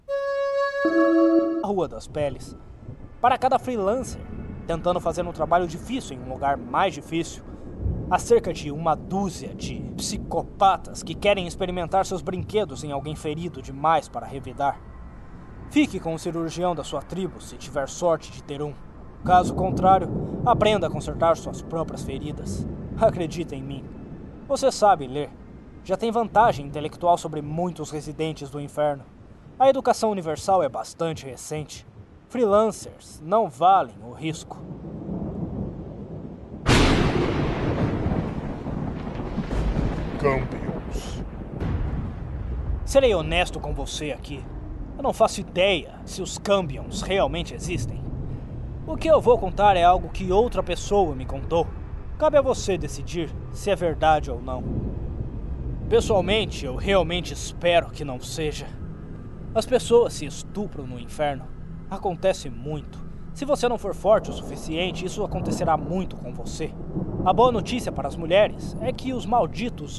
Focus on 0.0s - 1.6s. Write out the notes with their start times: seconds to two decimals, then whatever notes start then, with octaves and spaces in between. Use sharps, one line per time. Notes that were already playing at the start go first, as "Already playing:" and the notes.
0.08 C#5
0.85 E4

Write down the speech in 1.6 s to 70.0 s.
Rua das Peles para cada freelancer, tentando fazer um trabalho difícil em um lugar mais difícil. Há cerca de uma dúzia de psicopatas que querem experimentar seus brinquedos em alguém ferido demais para revidar. Fique com o cirurgião da sua tribo se tiver sorte de ter um. Caso contrário, aprenda a consertar suas próprias feridas. Acredita em mim. Você sabe ler. Já tem vantagem intelectual sobre muitos residentes do inferno. A educação universal é bastante recente. Freelancers não valem o risco. Campions. Serei honesto com você aqui. Eu não faço ideia se os Cambions realmente existem. O que eu vou contar é algo que outra pessoa me contou. Cabe a você decidir se é verdade ou não. Pessoalmente, eu realmente espero que não seja. As pessoas se estupram no inferno Acontece muito. Se você não for forte o suficiente, isso acontecerá muito com você. A boa notícia para as mulheres é que os malditos